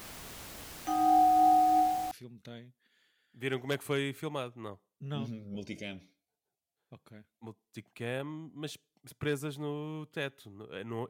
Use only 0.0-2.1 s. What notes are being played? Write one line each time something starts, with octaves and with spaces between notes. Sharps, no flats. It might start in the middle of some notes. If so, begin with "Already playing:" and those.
D#4 F#5 G5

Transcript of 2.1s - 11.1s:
filme tem. Viram como é que foi filmado? Não. Não. Uhum, multicam. Ok. Multicam, mas presas no teto. Eh, no,